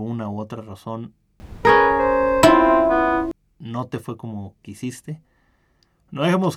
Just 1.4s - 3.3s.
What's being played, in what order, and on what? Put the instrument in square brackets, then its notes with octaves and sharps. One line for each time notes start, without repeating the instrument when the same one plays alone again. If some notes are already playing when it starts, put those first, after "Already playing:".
[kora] C#4 G#4 A#4 [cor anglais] B4
[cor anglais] C5
[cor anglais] C4 [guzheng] E4 [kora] F4
[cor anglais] B3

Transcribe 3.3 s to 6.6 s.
no te fue como quisiste no dejemos